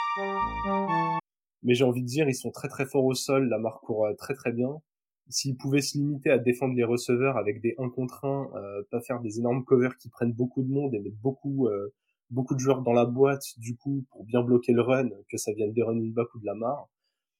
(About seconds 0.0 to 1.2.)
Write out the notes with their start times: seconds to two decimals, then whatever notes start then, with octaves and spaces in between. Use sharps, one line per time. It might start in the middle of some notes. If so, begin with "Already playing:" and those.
Already playing: A#5 D6
0.16 G3
0.40 A1
0.64 G3
0.87 E3 A5 C#6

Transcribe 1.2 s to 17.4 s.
Mais j'ai envie de dire, ils sont très très forts au sol, Lamar court euh, très très bien. S'ils pouvaient se limiter à défendre les receveurs avec des 1 contre 1, euh, pas faire des énormes covers qui prennent beaucoup de monde et mettre beaucoup euh, beaucoup de joueurs dans la boîte, du coup, pour bien bloquer le run, que ça vienne des running back ou de Lamar.